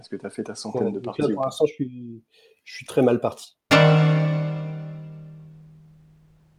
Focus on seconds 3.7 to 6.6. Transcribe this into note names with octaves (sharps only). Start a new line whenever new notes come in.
D#3 G3 C5 D5 E5 F#5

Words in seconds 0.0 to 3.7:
Est-ce que t'as fait ta centaine de parties Pour l'instant, je suis, je suis très mal parti.